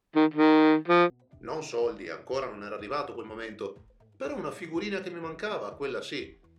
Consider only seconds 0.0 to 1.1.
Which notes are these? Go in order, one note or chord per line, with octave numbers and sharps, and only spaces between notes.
D#3
D#3
F3